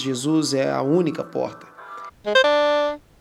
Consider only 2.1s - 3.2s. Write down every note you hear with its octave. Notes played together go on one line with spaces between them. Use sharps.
G#3
C5
D4